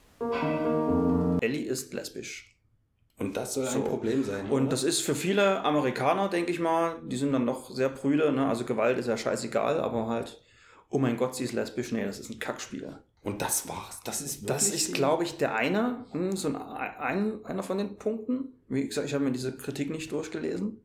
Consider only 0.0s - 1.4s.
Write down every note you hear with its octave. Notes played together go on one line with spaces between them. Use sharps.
A#3
D#3
A#3
F2
F2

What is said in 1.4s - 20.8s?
Ellie ist lesbisch. Und das soll So. ein Problem sein. Und oder? das ist für viele Amerikaner, denke ich mal, die sind dann noch sehr prüde, ne? also Gewalt ist ja scheißegal, aber halt, oh mein Gott, sie ist lesbisch, nee, das ist ein Kackspiel. Und das war's. Das ist Das ist, glaube ich, der eine, hm, so ein, ein, einer von den Punkten. Wie gesagt, ich habe mir diese Kritik nicht durchgelesen.